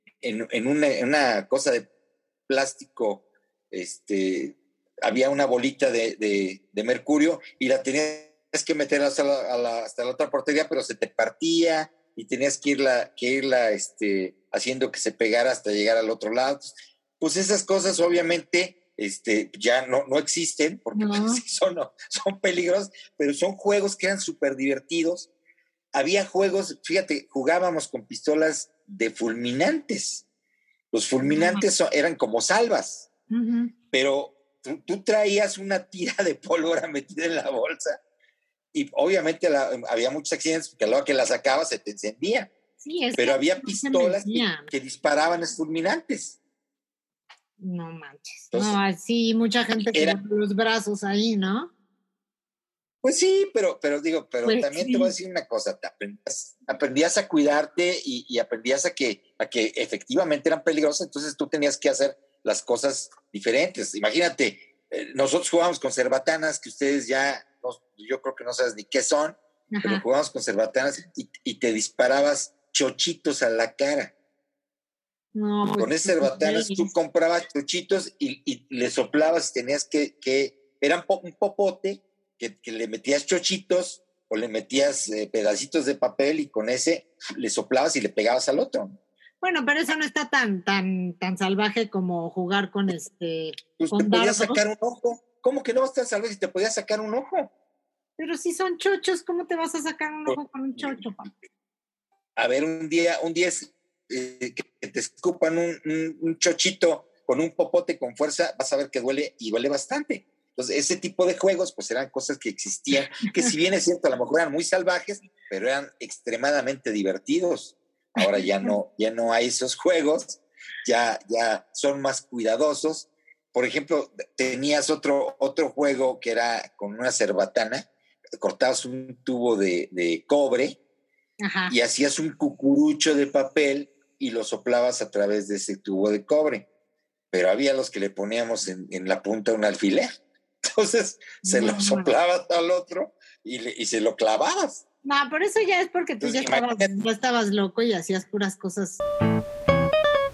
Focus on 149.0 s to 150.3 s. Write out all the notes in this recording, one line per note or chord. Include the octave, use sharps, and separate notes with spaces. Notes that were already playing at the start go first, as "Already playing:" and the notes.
Already playing: D5
A2 E3 A3
E2 C3 E3 C#5
D#5
D5
C#5